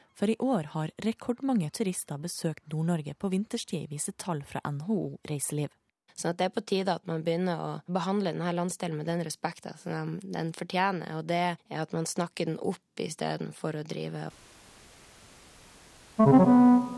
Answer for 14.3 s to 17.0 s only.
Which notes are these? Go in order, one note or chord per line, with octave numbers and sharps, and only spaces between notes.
A3
C#3
C4
F#3
B3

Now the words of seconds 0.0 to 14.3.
for i år har rekordmange turister besøkt Nord-Norge på vinterstid, viser tall fra NHO Reiseliv. Sånn at det er på tide at man begynner å behandle denne landsdelen med den respekten som den fortjener, og det er at man snakker den opp istedenfor å drive